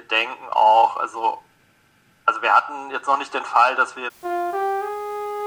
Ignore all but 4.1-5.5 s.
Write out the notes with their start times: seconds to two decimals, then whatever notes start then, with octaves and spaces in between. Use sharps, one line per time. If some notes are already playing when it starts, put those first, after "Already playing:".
4.24 F4
4.53 G4
4.82 G#4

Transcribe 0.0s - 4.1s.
denken auch, also, also wir hatten jetzt noch nicht den Fall, dass wir